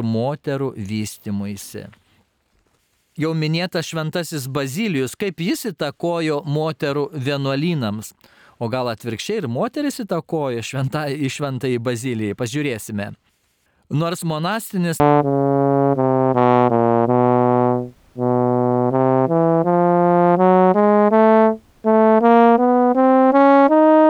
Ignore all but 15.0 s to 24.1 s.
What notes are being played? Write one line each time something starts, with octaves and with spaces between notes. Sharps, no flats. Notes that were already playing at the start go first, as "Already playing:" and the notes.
Already playing: D3
C#3
C3
B2
A#2
B2
B2
C3
E3
F3
F#3
G#3
A3
A3
A#3
B3
C4
C#4
D#4